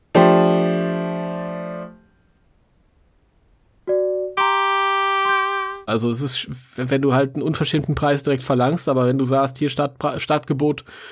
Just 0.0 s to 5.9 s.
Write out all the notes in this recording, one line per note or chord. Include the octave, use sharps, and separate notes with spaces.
F3 A3 D4 G4 C5
F#4 D5
G4 A#5 C6
C6 G6